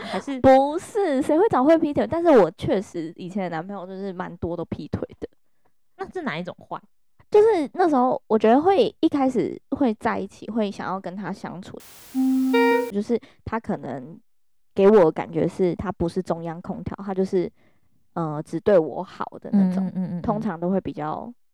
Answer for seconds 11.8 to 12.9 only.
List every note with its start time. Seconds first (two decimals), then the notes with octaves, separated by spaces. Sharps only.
12.14 C4
12.53 A#4
12.71 B4